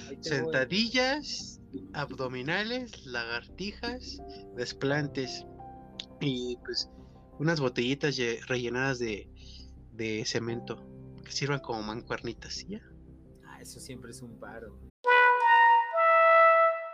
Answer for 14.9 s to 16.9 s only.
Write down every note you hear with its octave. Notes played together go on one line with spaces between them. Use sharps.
B4
A#5
E5